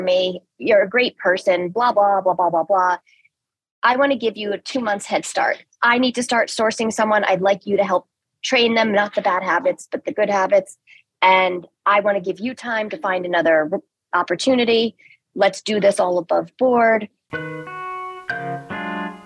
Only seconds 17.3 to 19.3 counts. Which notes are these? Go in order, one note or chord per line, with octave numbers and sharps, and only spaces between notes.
D#3 B4 F#6
F#4
C#3 F3 A#4 F5 G6
F#3 G#3 D4 F4 G#4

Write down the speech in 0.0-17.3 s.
me. You're a great person, blah, blah, blah, blah, blah, blah. I want to give you a two months head start. I need to start sourcing someone. I'd like you to help train them, not the bad habits, but the good habits. And I want to give you time to find another opportunity. Let's do this all above board.